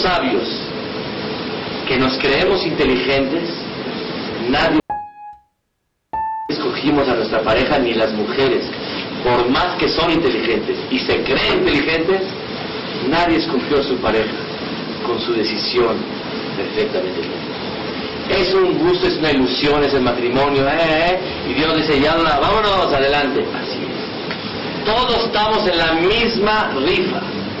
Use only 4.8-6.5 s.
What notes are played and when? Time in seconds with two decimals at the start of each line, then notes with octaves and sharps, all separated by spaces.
4.90 G#5
6.13 A5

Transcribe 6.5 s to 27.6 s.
escogimos a nuestra pareja ni las mujeres, por más que son inteligentes y se creen inteligentes, nadie escogió a su pareja con su decisión perfectamente. Es un gusto, es una ilusión, es el matrimonio, eh, eh, y Dios dice, ya no, vámonos, adelante. Así es. Todos estamos en la misma rifa